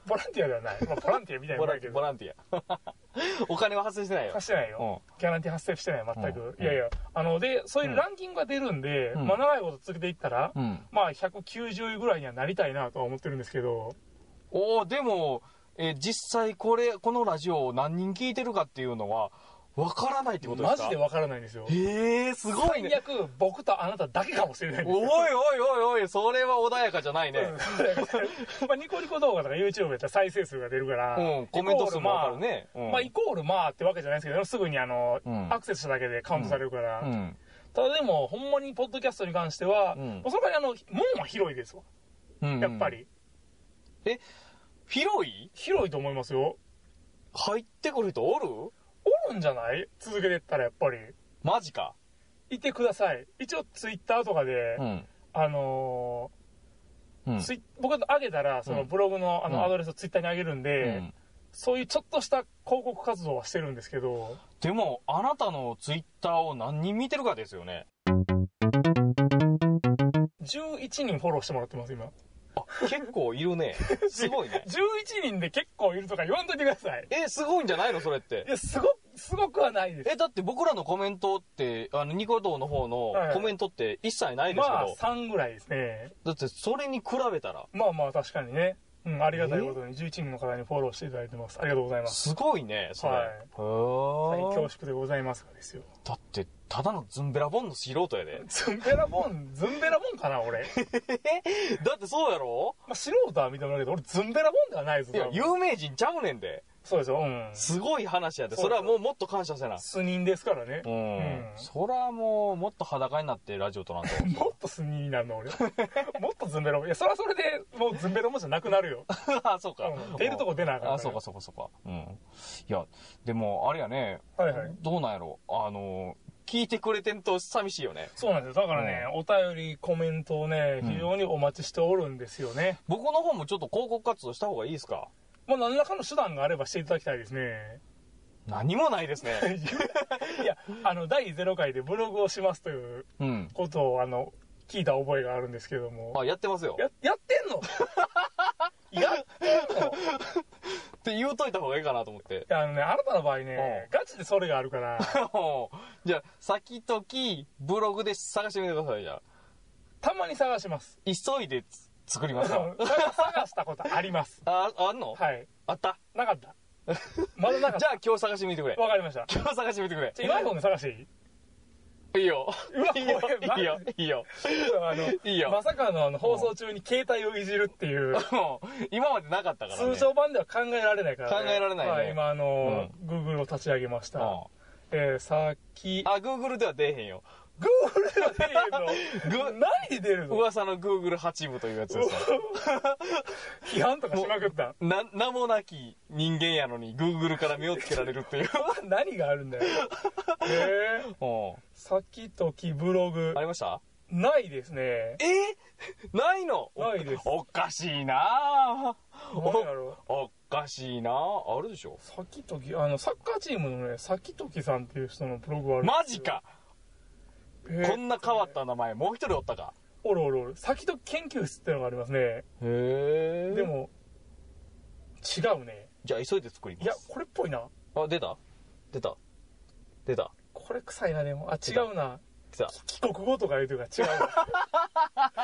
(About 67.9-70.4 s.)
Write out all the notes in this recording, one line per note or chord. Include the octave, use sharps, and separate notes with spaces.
F#2
F#2
A2
C#3
E3
B2
C#3
C#3
D#3
E3
B2
C#3
D#3